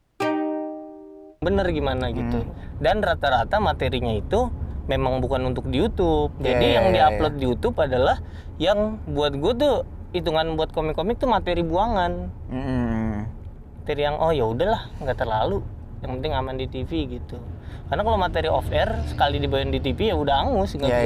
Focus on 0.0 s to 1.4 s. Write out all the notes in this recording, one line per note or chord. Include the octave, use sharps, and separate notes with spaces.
D#4 G4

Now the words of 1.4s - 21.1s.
bener gimana gitu Hmm. dan rata-rata materinya itu memang bukan untuk di YouTube. Iya, jadi iya, yang iya, diupload di YouTube adalah yang buat gue tuh hitungan buat komik-komik tuh materi buangan. Materi yang oh ya udahlah nggak terlalu. Yang penting aman di TV gitu. Karena kalau materi off air sekali dibawain di TV ya udah angus nggak Iya, bisa